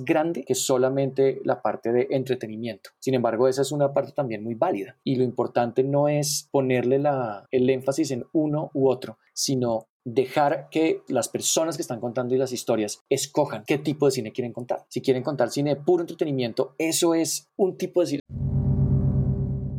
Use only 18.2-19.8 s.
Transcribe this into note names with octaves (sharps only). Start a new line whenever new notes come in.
F#1 C2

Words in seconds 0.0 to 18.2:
grande que solamente la parte de entretenimiento. Sin embargo, esa es una parte también muy válida y lo importante no es ponerle la, el énfasis en uno u otro, sino dejar que las personas que están contando las historias escojan qué tipo de cine quieren contar. Si quieren contar cine de puro entretenimiento, eso es un tipo de cine.